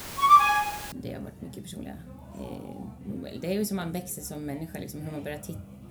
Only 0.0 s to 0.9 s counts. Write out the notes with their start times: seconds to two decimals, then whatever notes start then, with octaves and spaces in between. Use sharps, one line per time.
0.18 C#6
0.29 D6
0.39 G#5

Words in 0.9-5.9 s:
Det har varit mycket personliga. Eh, Det är ju som man växer som människa, liksom, hur man börjar titta